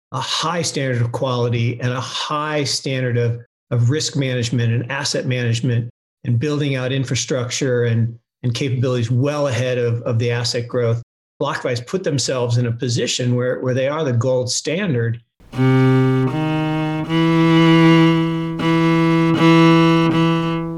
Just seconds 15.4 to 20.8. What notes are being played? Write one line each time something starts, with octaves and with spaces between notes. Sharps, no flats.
C3
D#3
E3
E3
E3
E3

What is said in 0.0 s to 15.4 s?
a high standard of quality and a high standard of, of risk management and asset management and building out infrastructure and and capabilities well ahead of, of the asset growth. BlockFi has put themselves in a position where, where they are the gold standard